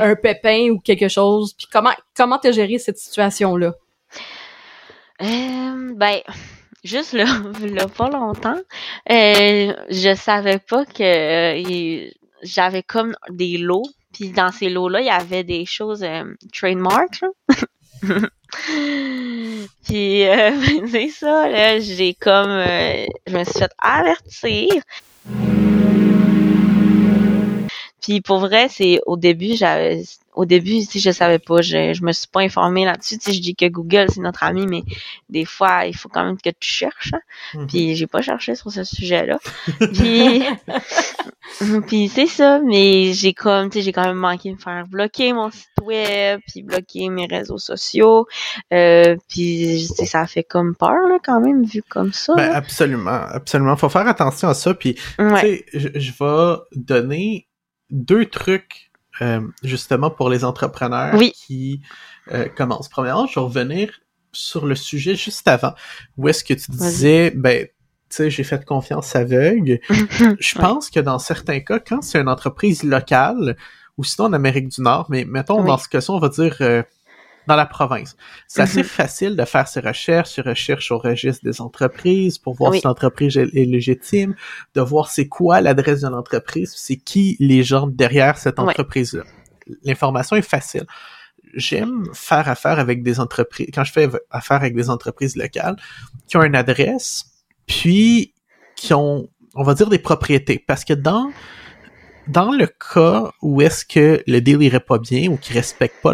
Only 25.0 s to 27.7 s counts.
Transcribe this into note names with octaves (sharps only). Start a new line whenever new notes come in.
D#2 B2 D#3 F#3 G#3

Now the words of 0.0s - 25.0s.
un pépin ou quelque chose. Puis comment comment t'as géré cette situation-là? Euh, ben, juste là, là pas longtemps, euh, je savais pas que euh, j'avais comme des lots, puis dans ces lots-là, il y avait des choses trademark. puis euh, c'est ça, là, j'ai comme, euh, je me suis fait avertir.